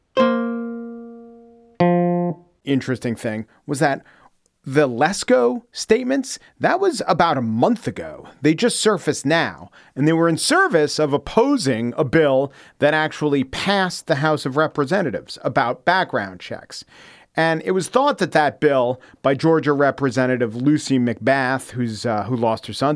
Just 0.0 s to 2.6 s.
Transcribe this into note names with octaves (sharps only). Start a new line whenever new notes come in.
A#3 C5
F3